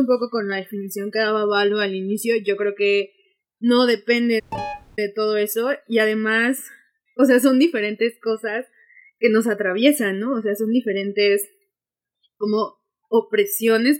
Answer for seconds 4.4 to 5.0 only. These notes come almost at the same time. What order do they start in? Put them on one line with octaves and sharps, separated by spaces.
A5 D5 G#5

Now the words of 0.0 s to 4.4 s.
un poco con la definición que daba Valo al inicio, yo creo que no depende